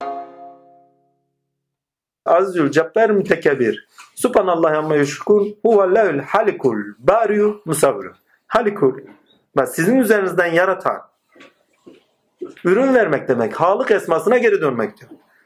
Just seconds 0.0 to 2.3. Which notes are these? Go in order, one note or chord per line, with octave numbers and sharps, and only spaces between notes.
C#3 F3 F5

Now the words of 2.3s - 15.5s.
Azizül. Cebber mütekebir. Subhanallah amma yuşkun. Huvellahül halikul. Bariyu musavir. Halikul. Bak sizin üzerinizden yaratan. Ürün vermek demek. Halık esmasına geri dönmek diyor.